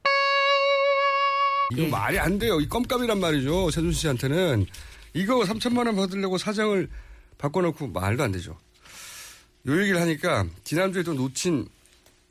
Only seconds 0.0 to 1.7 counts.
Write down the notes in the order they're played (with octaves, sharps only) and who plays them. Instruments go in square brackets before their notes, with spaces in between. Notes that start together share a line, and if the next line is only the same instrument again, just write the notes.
[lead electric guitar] C#5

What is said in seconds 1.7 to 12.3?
이거 예. 말이 안 돼요. 이 껌값이란 말이죠. 최준 씨한테는. 이거 3천만 원 받으려고 사장을 바꿔놓고 말도 안 되죠. 요 얘기를 하니까 지난주에 또 놓친